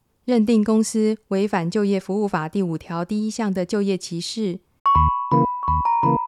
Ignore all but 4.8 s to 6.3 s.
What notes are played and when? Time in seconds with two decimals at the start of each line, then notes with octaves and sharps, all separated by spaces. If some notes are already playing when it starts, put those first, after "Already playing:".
4.86 C#6
4.95 D#2 B5
5.31 C#3 E3 A#3 B5
5.63 C#6
5.68 D#2 B5
5.85 A#5
6.03 C#3 E3 A#3 B5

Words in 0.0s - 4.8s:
认定公司违反就业服务法第五条第一项的就业歧视，